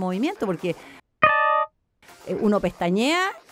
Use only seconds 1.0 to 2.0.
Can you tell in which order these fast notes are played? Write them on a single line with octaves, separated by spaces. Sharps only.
D#5 D5 A5